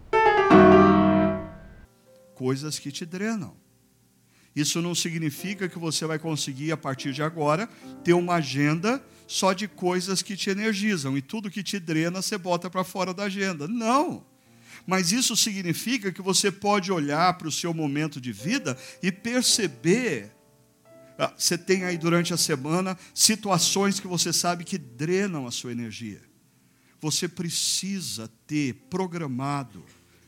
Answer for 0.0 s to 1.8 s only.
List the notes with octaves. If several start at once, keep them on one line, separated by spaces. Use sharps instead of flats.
A4
G#4
G4
F#2 D#3 G3 A#3 F#4
G4